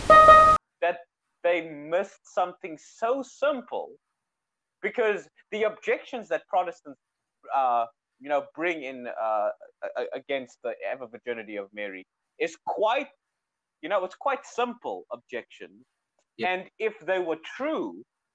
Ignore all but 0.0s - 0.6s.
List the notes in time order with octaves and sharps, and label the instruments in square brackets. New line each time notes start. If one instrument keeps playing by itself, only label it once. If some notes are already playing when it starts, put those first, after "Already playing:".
[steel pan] D#5
D#5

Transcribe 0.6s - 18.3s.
that they missed something so simple? Because the objections that Protestants, uh, you know, bring in uh, against the ever virginity of Mary is quite you know, it's quite simple objections. Yeah. And if they were true,